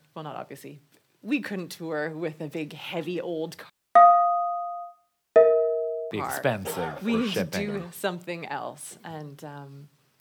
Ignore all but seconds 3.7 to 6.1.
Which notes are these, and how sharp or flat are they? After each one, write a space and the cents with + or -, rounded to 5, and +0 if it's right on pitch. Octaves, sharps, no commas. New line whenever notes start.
F5 +0 D#6 +0
A#4 +10 E5 -40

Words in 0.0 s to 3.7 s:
Well, not obviously. We couldn't tour with a big, heavy old car.